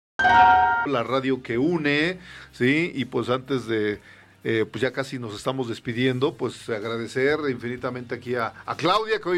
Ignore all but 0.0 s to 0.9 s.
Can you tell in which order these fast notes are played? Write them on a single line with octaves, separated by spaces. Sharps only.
G6 F#5 A#5 F6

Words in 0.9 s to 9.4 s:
la radio que une, ¿sí? Y pues antes de eh, pues ya casi nos estamos despidiendo, pues agradecer infinitamente aquí a, Claudia que hoy